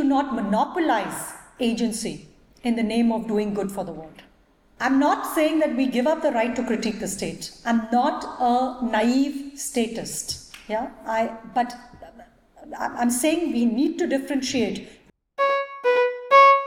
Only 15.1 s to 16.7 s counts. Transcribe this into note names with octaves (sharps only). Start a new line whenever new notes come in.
C#5
B4
C#5